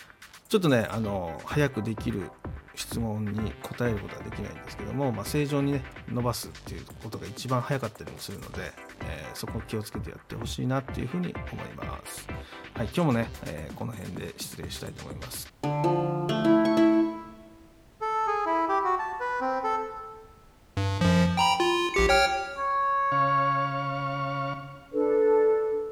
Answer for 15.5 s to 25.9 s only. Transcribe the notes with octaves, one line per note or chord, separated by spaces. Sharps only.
D3
F3
A3
E4
C#6
E4
A4
G#4
E4
G4
F#4
A5
B4
C4
A4
G2
F#2 F3
G5 A#5 B5
F4
A#1 G4 C#7
C#5 G5 F6
C#5
C#3 F5 C#6
D4 A4 B4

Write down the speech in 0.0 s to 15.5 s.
ちょっとねあの早くできる質問に答えることはできないんですけども、まあ、正常にね伸ばすっていうことが一番早かったりもするので、えー、そこを気をつけてやってほしいなっていうふうに思います。はい今日もね、えー、この辺で失礼したいと思います。